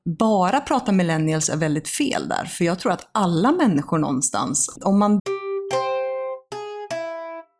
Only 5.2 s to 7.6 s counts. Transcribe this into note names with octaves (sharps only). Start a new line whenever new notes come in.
G4
C5 G5
G#4
E4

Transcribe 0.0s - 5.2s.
bara prata millennials är väldigt fel där. För jag tror att alla människor någonstans, om man